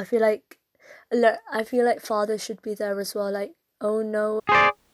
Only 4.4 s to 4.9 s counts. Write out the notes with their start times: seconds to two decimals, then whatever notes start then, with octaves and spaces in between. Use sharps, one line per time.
4.49 G#4
4.52 C5
4.55 D5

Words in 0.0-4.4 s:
feel like I feel like father should be there as well, like, oh no,